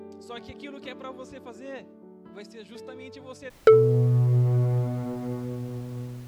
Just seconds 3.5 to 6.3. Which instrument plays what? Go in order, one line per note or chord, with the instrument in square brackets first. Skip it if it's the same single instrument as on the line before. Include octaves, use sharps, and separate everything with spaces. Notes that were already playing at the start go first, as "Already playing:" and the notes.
[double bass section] B2 [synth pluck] A4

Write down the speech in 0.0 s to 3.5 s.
Só que aquilo que é para você fazer, vai ser justamente você.